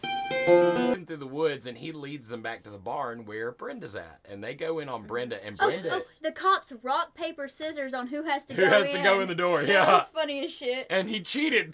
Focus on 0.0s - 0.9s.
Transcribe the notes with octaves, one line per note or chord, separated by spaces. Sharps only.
G5
C5
F3
E4
B3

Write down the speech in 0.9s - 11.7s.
him through the woods and he leads them back to the barn where Brenda's at. And they go in on Brenda and Oh, Brenda oh, the cops rock, paper, scissors on who has to go in. who go has in. to go in the door. Yeah. was funny as shit. And he cheated